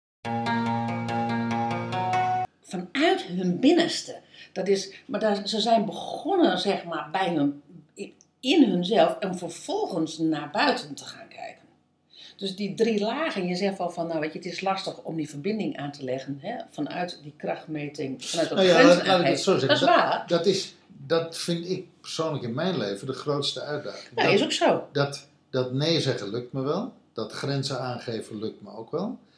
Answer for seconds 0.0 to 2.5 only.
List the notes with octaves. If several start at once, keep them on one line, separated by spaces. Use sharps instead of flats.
A#2
A#3
A#2
F3
A#2
A#3
A#2
F3
F#3
F#4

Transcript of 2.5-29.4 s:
vanuit hun binnenste. Dat is, maar daar, ze zijn begonnen, zeg maar, bij hun, in hunzelf en vervolgens naar buiten te gaan kijken. Dus die drie lagen, je zegt wel van, nou weet je, het is lastig om die verbinding aan te leggen, hè, vanuit die krachtmeting, vanuit dat Nou ja, grenzen laat, laat ik het zo zeggen. Dat is waar. Dat, is, dat vind ik persoonlijk in mijn leven de grootste uitdaging. Ja, dat, is ook zo. dat, dat nee zeggen lukt me wel. Dat grenzen aangeven lukt me ook wel.